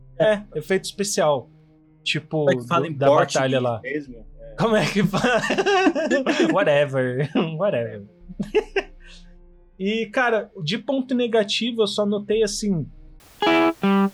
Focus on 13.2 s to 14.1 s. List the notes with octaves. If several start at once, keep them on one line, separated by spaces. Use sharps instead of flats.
E4 G#4
G3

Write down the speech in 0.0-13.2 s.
É, efeito especial. Tipo, é do- da batalha lá. Mesmo? É. Como é que fala? Whatever. Whatever. E, cara, de ponto negativo, eu só notei assim.